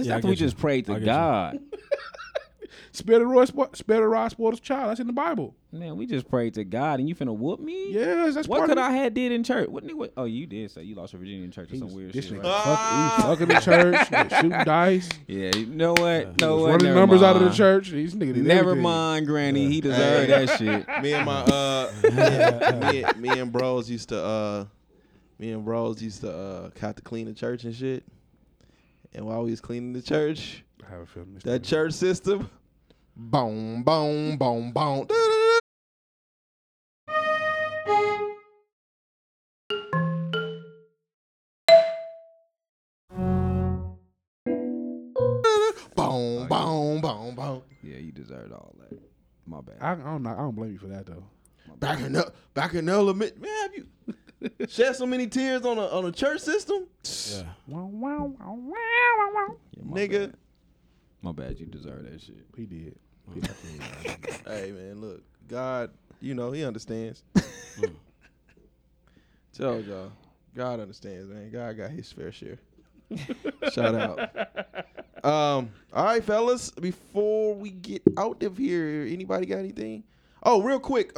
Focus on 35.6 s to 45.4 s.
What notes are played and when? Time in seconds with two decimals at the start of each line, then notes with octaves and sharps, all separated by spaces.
37.10 D#5
37.87 G#4
39.70 G#4
39.93 E3
40.33 A4
41.68 E5
43.12 F1 F#3
44.46 B3 D4 E4
45.16 A#2 B4 C5